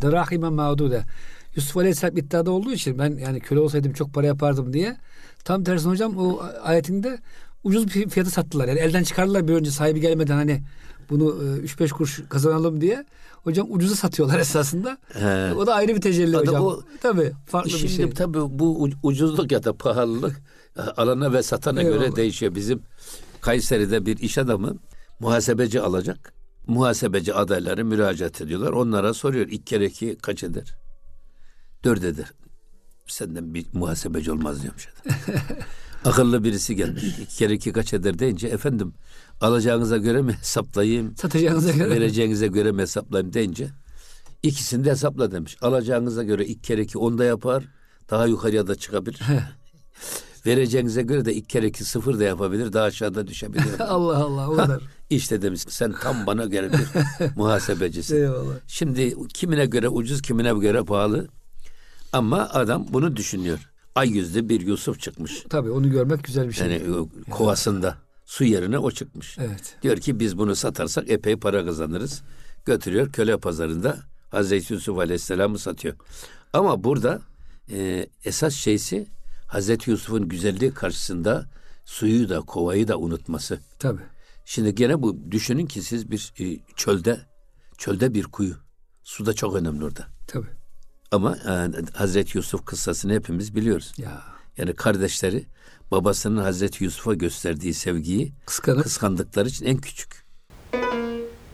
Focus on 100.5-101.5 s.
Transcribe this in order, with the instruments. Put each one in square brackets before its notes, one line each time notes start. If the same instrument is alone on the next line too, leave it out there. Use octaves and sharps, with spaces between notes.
[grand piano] B3
B4
A#3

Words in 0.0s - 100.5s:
Drahime mağdude. Yusuf Aleyhisselam iddiada olduğu için ben yani köle olsaydım çok para yapardım diye. Tam tersine hocam o ayetinde ucuz bir fiyata sattılar. Yani elden çıkardılar bir önce sahibi gelmeden hani bunu e, 3-5 kuruş kazanalım diye. Hocam ucuza satıyorlar esasında. He. O da ayrı bir tecelli O hocam. o- Tabii farklı Şimdi bir şey. tabii bu ucuzluk ya da pahalılık e, alana ve satana göre değişiyor. Bizim Kayseri'de bir iş adamı muhasebeci alacak. Muhasebeci adayları müracaat ediyorlar. Onlara soruyor ilk kere iki kaç eder? Dört eder. senden bir muhasebeci olmaz diyormuş adam. Akıllı birisi gelmiş. İki kere iki kaç eder deyince efendim alacağınıza göre mi hesaplayayım? Satacağınıza göre. Vereceğinize göre mi hesaplayayım deyince ikisini de hesapla demiş. Alacağınıza göre iki kere iki onda yapar. Daha yukarıya da çıkabilir. Vereceğinize göre de iki kere iki sıfır da yapabilir. Daha aşağıda düşebilir. Allah Allah o kadar. işte demiş sen tam bana göre bir muhasebecisin. Eyvallah. Şimdi kimine göre ucuz kimine göre pahalı. Ama adam bunu düşünüyor. Ay yüzlü bir Yusuf çıkmış. Tabii onu görmek güzel bir şey. Yani o kovasında su yerine o çıkmış. Evet. Diyor ki biz bunu satarsak epey para kazanırız. Götürüyor köle pazarında Hazreti Yusuf Aleyhisselam'ı satıyor. Ama burada e, esas şeysi Hazreti Yusuf'un güzelliği karşısında suyu da kovayı da unutması. Tabii. Şimdi gene bu düşünün ki siz bir e, çölde çölde bir kuyu. Su da çok önemli orada. Tabii. Ama e, Hazreti Yusuf kıssasını hepimiz biliyoruz. Ya Yani kardeşleri babasının Hazreti Yusuf'a gösterdiği sevgiyi kıskanıp kıskandıkları için en küçük.